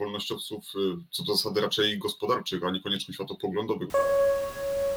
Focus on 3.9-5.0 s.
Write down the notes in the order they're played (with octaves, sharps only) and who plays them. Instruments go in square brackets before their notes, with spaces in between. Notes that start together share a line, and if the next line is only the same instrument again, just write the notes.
[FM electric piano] C#5